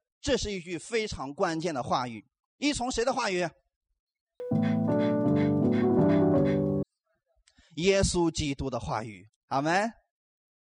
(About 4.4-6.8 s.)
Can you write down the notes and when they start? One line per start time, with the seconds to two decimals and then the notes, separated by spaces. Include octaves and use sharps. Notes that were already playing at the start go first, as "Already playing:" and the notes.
Already playing: B4
4.51 A2 E3 B3
4.87 B2 F#3 A3 D4
5.24 G2 D3 A3
5.61 A2 F#3 B3
5.82 F#4
5.89 E4
5.97 G2 E3 G3 D4
6.09 E4
6.21 F#4
6.33 E2 D3 G3 B3 C#5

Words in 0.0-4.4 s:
这是一句非常关键的话语。依从谁的话语？